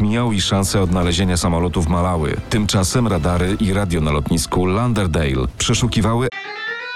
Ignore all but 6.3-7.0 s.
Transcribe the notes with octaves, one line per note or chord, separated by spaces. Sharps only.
G4
G#4
A4
A#4
B4